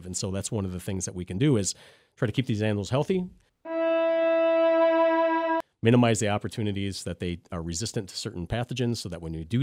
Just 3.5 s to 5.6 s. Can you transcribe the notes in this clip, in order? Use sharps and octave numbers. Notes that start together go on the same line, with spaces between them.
E4